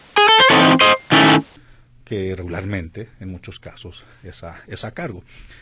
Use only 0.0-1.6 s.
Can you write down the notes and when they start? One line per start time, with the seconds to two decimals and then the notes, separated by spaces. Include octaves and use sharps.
0.18 G#4
0.29 A4
0.40 C5
0.50 E3 C4 D#4 A4 C#5
0.81 C5 D#5
1.12 D#3 A3 C#4 E4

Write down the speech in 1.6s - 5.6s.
que regularmente en muchos casos es a, es a cargo.